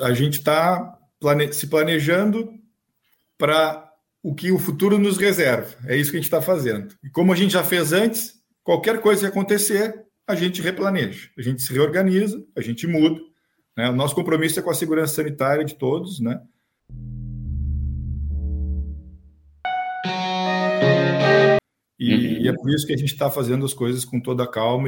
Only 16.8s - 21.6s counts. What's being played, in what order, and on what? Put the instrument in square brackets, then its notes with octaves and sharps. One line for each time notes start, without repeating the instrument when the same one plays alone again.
[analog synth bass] E1
[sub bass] D2
D2
[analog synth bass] B1
[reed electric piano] F#5
[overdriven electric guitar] F#3 F#4
[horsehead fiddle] D#5
[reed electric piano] C#3 [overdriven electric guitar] F3
[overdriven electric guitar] A3 C#4 [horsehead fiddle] G4 D#5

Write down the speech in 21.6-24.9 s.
E, uhum. e é por isso que a gente está fazendo as coisas com toda a calma